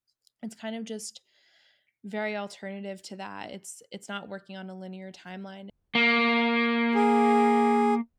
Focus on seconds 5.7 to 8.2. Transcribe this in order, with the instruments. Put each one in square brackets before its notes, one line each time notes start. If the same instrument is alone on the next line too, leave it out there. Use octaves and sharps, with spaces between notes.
[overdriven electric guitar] A#3
[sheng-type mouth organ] G#4